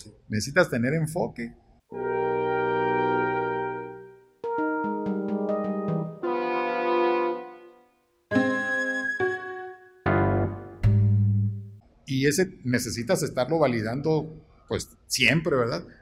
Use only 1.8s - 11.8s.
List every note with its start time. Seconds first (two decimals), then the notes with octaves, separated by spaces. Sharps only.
1.92 B1 G4 A#4 G5
4.44 A#4
4.58 D#4
4.84 G#3
5.06 G3
5.28 G#3
5.49 D#5
5.64 G3
5.88 E3
6.23 G2 F3 B3 F4
8.31 G#3 C4 G#6
9.20 F#4
10.06 G1 E3 B3 F4
10.83 G#2 G3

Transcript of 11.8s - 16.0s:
y ese necesitas estarlo validando, pues siempre, ¿verdad?